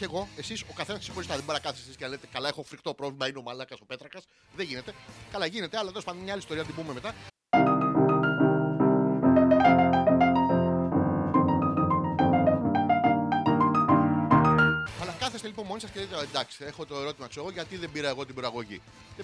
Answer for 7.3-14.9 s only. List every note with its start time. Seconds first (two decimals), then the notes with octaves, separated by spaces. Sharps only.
7.53 C2 C3 D#3 G3 F5
7.67 D#6
7.81 D#6
7.95 C2 C3 D#3 G3
8.09 D#6
8.23 F6
8.38 C2 C3 D#3 G3
8.80 C2 C3 D#3 G3
9.22 F2 C3 F3 C4
9.36 D#5
9.51 D#5
9.60 G5
9.64 F2 C3 F3 C4 F5
9.78 F5
9.93 G5
10.07 F2 C3 F3 C4 D#5
10.21 F5
10.35 A#5
10.49 F2 C3 F3 C4
10.92 G1 F2 D#3 C4
11.34 G1 F2 D#3 C4 C6
11.48 A#5
11.62 D#6
11.76 G1 F2 D#3 C4 D#6
11.90 C6
12.04 A#5
12.19 G1 F2 D#3 C4 G5
12.33 F5
12.47 D#5
12.61 G2 D#3 A#3
12.75 G5
12.89 F5
13.04 G2 D#3 A#3 F5
13.32 G5
13.46 G2 D#3 A#3 A#5
13.60 C6
13.75 D#6
13.88 G2 D#3 A#3 C6
14.30 D#2 D#3 A#3 C6
14.45 D#6
14.58 F6